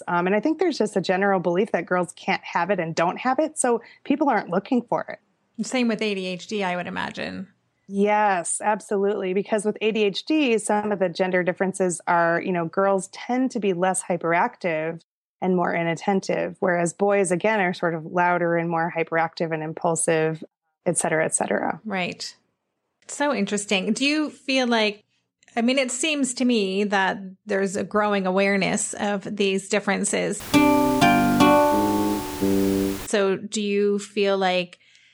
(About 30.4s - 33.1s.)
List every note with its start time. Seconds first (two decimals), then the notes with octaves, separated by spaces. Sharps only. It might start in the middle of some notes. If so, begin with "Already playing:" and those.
30.54 C3 D4
31.01 G1 F4 G5
31.40 D4 F#4
31.72 G#2
32.41 G2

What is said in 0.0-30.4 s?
Um, and I think there's just a general belief that girls can't have it and don't have it. So people aren't looking for it. Same with ADHD, I would imagine. Yes, absolutely. Because with ADHD, some of the gender differences are, you know, girls tend to be less hyperactive and more inattentive, whereas boys, again, are sort of louder and more hyperactive and impulsive, et cetera, et cetera. Right. So interesting. Do you feel like, I mean, it seems to me that there's a growing awareness of these differences.